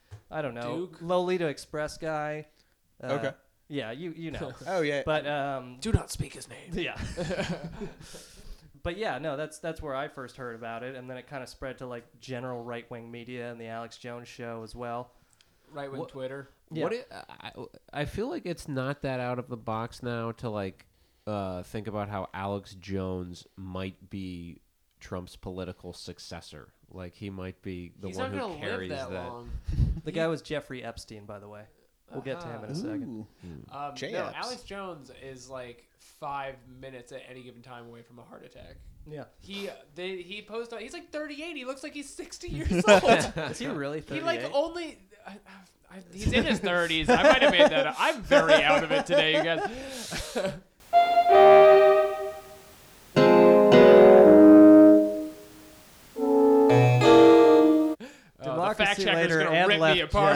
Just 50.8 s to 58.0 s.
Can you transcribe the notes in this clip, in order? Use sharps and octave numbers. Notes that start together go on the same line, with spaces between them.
F5
G4 D#5
F3 G#3 C4 A5
F#3 G#3 B3
D#4
B3 C#4 A4
B2
A#3 D4 E4 G#4
D#4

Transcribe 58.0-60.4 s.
Uh, the Democracy fact checker's later gonna and rip left me apart.